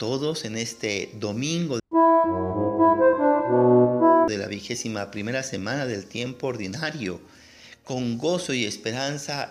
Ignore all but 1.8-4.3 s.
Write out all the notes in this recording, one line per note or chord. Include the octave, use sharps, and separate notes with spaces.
E4
F#2
G#2
E4
C5
D4
B2
E4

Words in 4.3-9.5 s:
de la vigésima primera semana del tiempo ordinario. Con gozo y esperanza